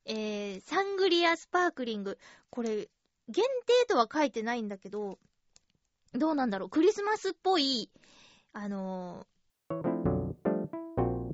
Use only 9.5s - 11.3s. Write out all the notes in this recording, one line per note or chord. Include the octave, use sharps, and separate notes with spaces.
E3 C#5
F3 A3 C4 D4 E4
B1 F2 D3 F#3
F3 G3 A3 D4
E4
A#1 A#2 C4 F4 F#4 G5